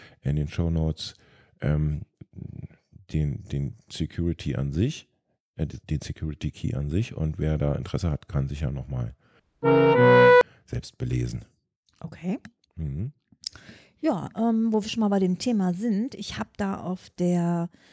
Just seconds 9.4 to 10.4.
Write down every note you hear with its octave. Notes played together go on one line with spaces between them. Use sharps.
C#3 E3 A#4
B2 F#3 B4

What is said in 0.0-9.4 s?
in den Show Notes ähm, den, den Security an sich, äh, den Security Key an sich. Und wer da Interesse hat, kann sich ja noch mal